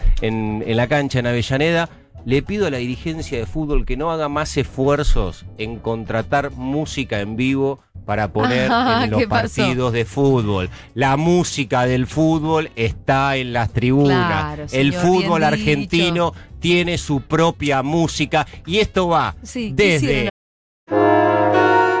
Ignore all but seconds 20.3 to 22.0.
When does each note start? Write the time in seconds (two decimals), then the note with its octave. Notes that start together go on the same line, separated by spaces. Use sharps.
20.92 G#2 E4 F4
21.54 F4 F#4 A#4